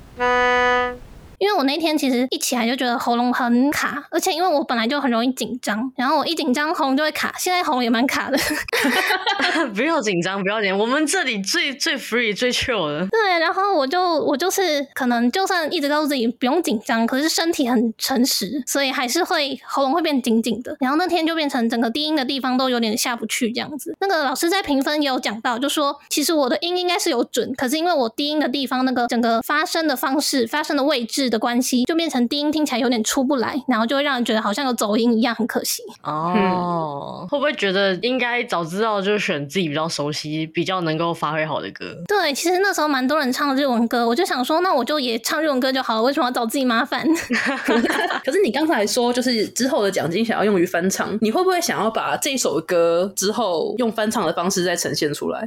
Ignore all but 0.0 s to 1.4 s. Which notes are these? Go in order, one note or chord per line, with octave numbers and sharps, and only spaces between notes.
B3